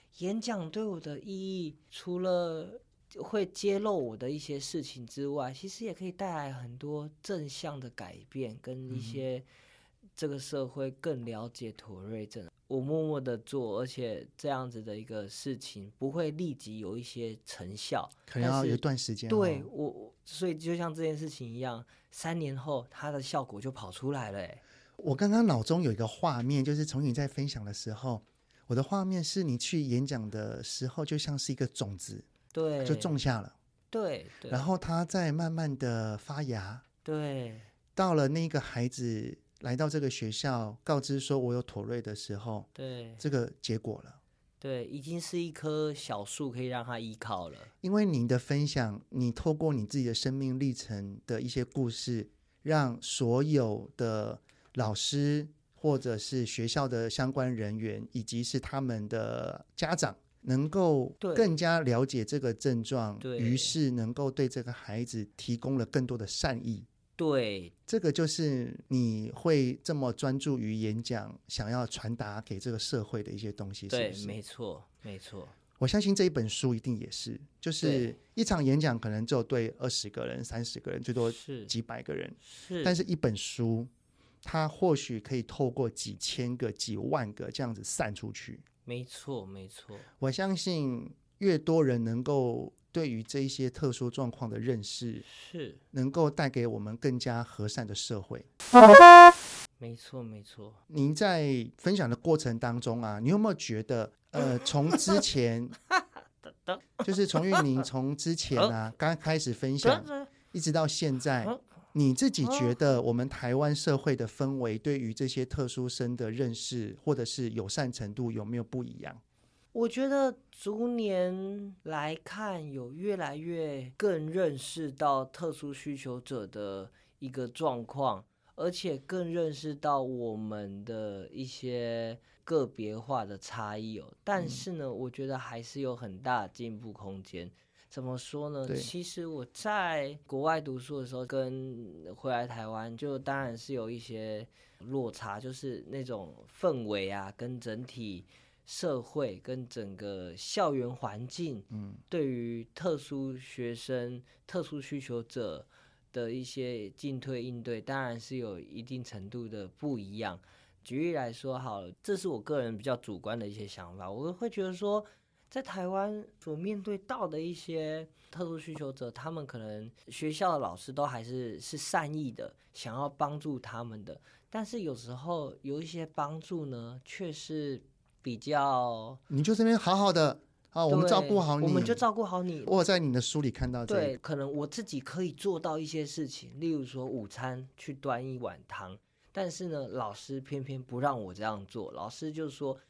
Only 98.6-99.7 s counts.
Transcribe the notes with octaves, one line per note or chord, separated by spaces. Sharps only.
B3
A3
G#3
C#5
F4